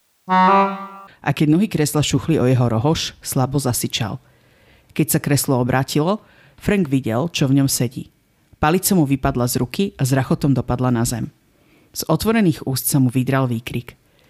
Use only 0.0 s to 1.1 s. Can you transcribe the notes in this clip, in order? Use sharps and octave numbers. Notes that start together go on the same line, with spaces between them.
F#3
G3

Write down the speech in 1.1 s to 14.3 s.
a keď nohy kresla šuchli o jeho rohoš, slabo zasyčal. Keď sa kreslo obrátilo, Frank videl, čo v ňom sedí. Palica mu vypadla z ruky a s rachotom dopadla na zem. Z otvorených úst sa mu vydral výkrik.